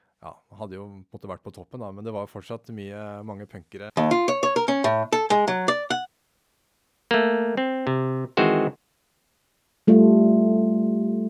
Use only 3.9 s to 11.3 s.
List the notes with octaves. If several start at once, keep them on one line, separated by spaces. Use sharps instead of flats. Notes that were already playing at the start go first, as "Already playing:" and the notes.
D#2
F4
C#5
C#5
A#4
C#4
A2
A4
G#3
F#3
D5
F#5
A3 A#3
C4
C3
D#3 E3 G#3 C4 F#4 C5
G3 A3 F4